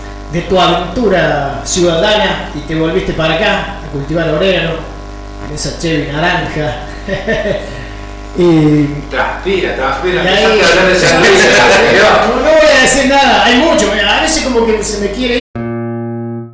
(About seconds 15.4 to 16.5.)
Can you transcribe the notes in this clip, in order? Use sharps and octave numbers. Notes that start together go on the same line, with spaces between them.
A#2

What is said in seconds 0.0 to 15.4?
de tu aventura ciudadana y te volviste para acá a cultivar orégano, esa Chevy naranja. y Transpira, transpira. y ahí- a hablar de no, no voy a decir nada, hay mucho, a veces como que se me quiere